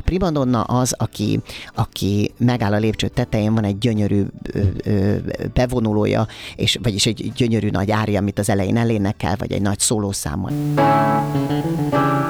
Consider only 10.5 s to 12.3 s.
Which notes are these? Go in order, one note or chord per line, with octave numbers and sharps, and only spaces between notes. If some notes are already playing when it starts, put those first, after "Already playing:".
Already playing: D3
A2 E3 A3 C#4 E4
C#3
D3
E3
D3
C#3 E3 G3 D4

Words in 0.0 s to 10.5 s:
A primadonna az, aki, aki megáll a lépcső tetején, van egy gyönyörű ö, ö, bevonulója, és, vagyis egy gyönyörű nagy árja, amit az elején elénekel, vagy egy nagy szólószáma,